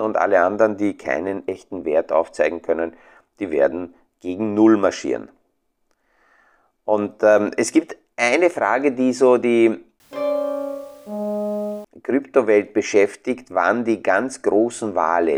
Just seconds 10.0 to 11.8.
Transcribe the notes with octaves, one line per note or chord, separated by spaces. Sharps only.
C#4 C5 D5
G#3